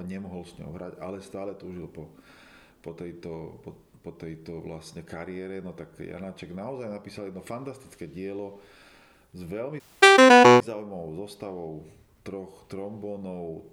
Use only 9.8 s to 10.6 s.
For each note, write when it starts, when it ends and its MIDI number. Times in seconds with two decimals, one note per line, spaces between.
10.02 10.14 67
10.18 10.28 60
10.30 10.40 59
10.45 10.58 47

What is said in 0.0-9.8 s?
a nemohol s ňou hrať, ale stále túžil po, po tejto, po, po tejto vlastne kariére, no tak Janáček naozaj napísal jedno fantastické dielo s veľmi